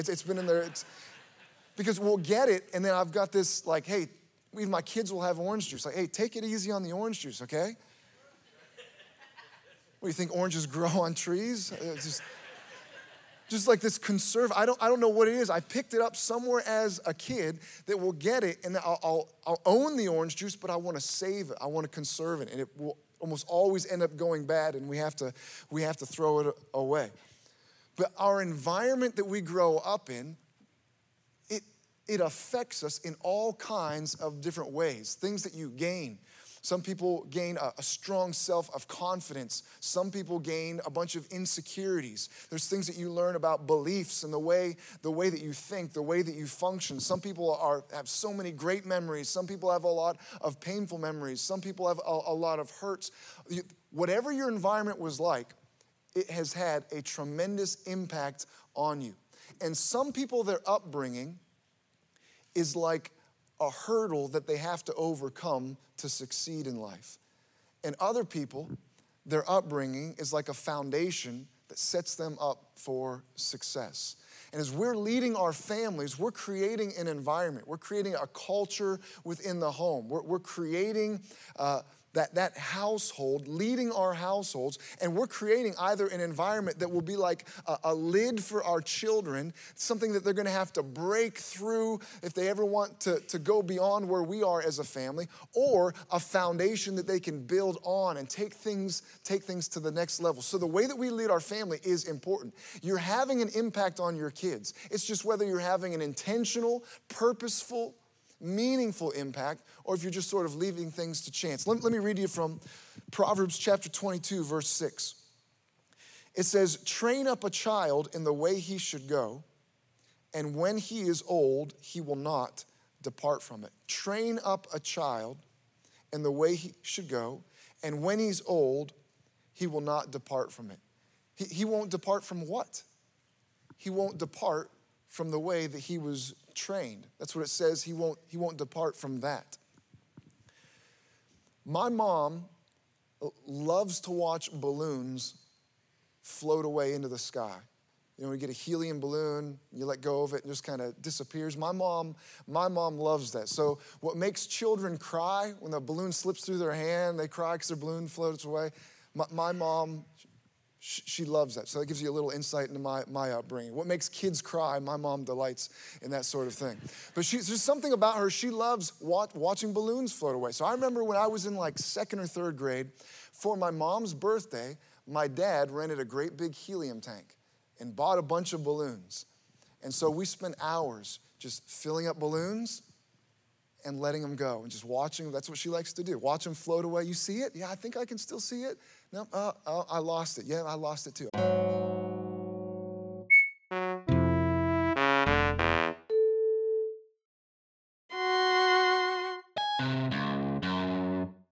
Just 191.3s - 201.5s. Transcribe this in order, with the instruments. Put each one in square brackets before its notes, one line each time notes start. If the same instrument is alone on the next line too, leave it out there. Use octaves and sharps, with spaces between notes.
[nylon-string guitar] G#2 F#3
[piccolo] C#7
[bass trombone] F#3
[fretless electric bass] F2 C3 [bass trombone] E4
[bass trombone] C#3
[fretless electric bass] F1 [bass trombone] D3
[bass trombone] E2
[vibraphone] A4
[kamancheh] F#4 C6
[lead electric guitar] G#5
C3
C#2
F#2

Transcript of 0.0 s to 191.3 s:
It's, it's been in there. It's, Because we'll get it, and then I've got this like, hey, even my kids will have orange juice. Like, hey, take it easy on the orange juice, okay? What do you think oranges grow on trees? Uh, just, just like this conserve. I don't, I don't know what it is. I picked it up somewhere as a kid that will get it, and I'll, I'll, I'll own the orange juice, but I want to save it. I want to conserve it, and it will almost always end up going bad, and we have to, we have to throw it away. But our environment that we grow up in, it, it affects us in all kinds of different ways. Things that you gain, some people gain a, a, strong self of confidence. Some people gain a bunch of insecurities. There's things that you learn about beliefs and the way, the way that you think, the way that you function. Some people are, have so many great memories. Some people have a lot of painful memories. Some people have a, a lot of hurts. Whatever your environment was like, it has had a tremendous impact on you. And some people, their upbringing is like a hurdle that they have to overcome to succeed in life. And other people, their upbringing is like a foundation that sets them up for success. And as we're leading our families, we're creating an environment, we're creating a culture within the home, we're, we're creating uh, that, that household, leading our households, and we're creating either an environment that will be like a, a lid for our children, something that they're gonna have to break through if they ever want to, to go beyond where we are as a family, or a foundation that they can build on and take things, take things to the next level. So the way that we lead our family is important. You're having an impact on your kids. It's just whether you're having an intentional, purposeful, meaningful impact or if you're just sort of leaving things to chance. Let, let me read you from Proverbs chapter 22, verse 6. It says, Train up a child in the way he should go, and when he is old, he will not depart from it. Train up a child in the way he should go, and when he's old, he will not depart from it. He, he won't depart from what? He won't depart from the way that he was trained. That's what it says. He won't, he won't depart from that. My mom loves to watch balloons float away into the sky. You know, you get a helium balloon, you let go of it, and just kind of disappears. My mom, my mom loves that. So, what makes children cry when the balloon slips through their hand, they cry because their balloon floats away. My, my mom, she loves that. So that gives you a little insight into my, my upbringing. What makes kids cry, my mom delights in that sort of thing. But she, there's something about her, she loves watch, watching balloons float away. So I remember when I was in like second or third grade, for my mom's birthday, my dad rented a great big helium tank and bought a bunch of balloons. And so we spent hours just filling up balloons and letting them go and just watching. That's what she likes to do. Watch them float away. You see it? Yeah, I think I can still see it. No, uh, uh, I lost it. Yeah, I lost it too.